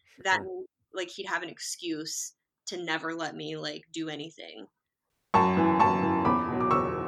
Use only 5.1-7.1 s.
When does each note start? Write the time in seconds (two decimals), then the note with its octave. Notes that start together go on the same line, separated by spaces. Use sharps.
5.34 F#2 A5 C#6
5.57 E3
5.79 F#2 A5 C#6
6.02 E3
6.25 E2 B5 D6
6.48 B2 F#3
6.60 D6
6.71 E2 C#6 E6